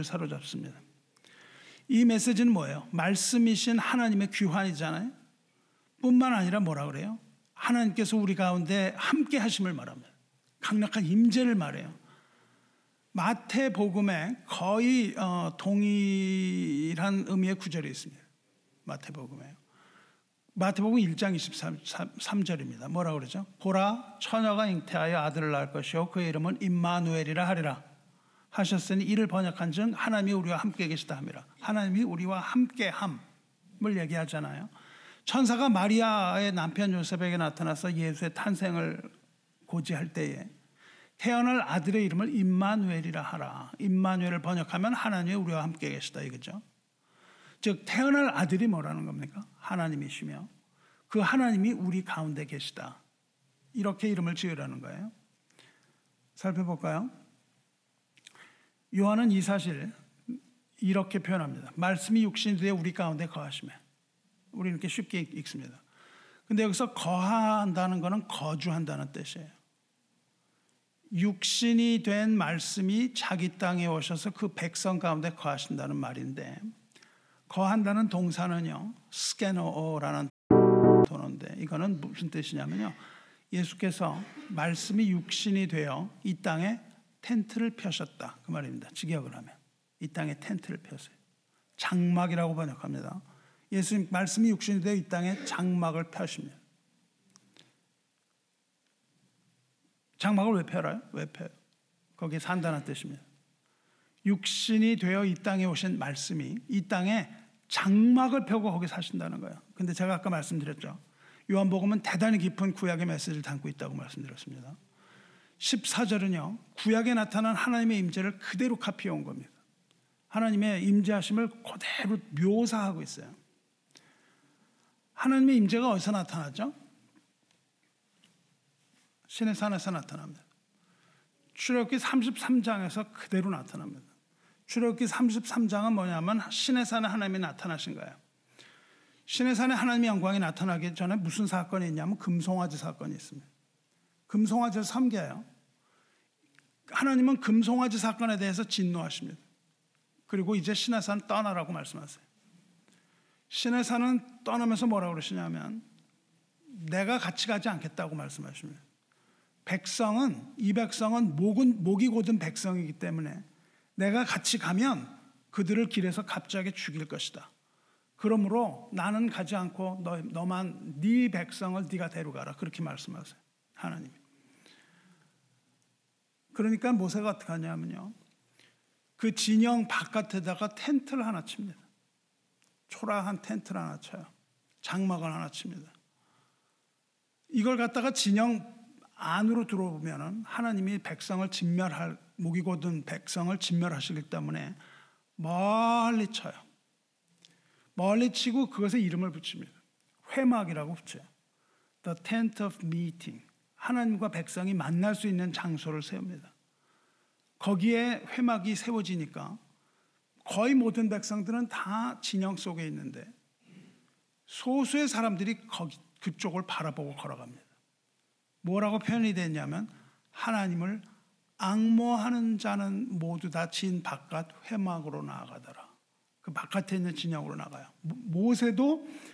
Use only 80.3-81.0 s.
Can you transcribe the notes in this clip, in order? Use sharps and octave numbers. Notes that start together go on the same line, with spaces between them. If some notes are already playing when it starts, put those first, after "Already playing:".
B2 G3 D#4 F#4 A4
B2 G3 D#4 F#4 A4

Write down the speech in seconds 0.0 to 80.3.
사로잡습니다. 이 메시지는 뭐예요? 말씀이신 하나님의 귀환이잖아요. 뿐만 아니라 뭐라 그래요? 하나님께서 우리 가운데 함께 하심을 말합니다. 강력한 임재를 말해요. 마태복음에 거의 어, 동일한 의미의 구절이 있습니다. 마태복음에. 마태복음 1장 23절입니다. 뭐라 그러죠? 보라 처녀가 잉태하여 아들을 낳을 것이요 그의 이름은 임마누엘이라 하리라. 하셨으니 이를 번역한 즉 하나님이 우리와 함께 계시다 함이라. 하나님이 우리와 함께 함을 얘기하잖아요. 천사가 마리아의 남편 요셉에게 나타나서 예수의 탄생을 고지할 때에 태어날 아들의 이름을 임마누엘이라 하라. 임마누엘을 번역하면 하나님이 우리와 함께 계시다 이거죠. 즉 태어날 아들이 뭐라는 겁니까? 하나님이시며 그 하나님이 우리 가운데 계시다. 이렇게 이름을 지으라는 거예요. 살펴볼까요? 요한은 이 사실 이렇게 표현합니다. 말씀이 육신이 되어 우리 가운데 거하시며 우리 이렇게 쉽게 읽습니다. 근데 여기서 거한다는 것은 거주한다는 뜻이에요. 육신이 된 말씀이 자기 땅에 오셔서 그 백성 가운데 거하신다는 말인데 거한다는 동사는요 스캐너라는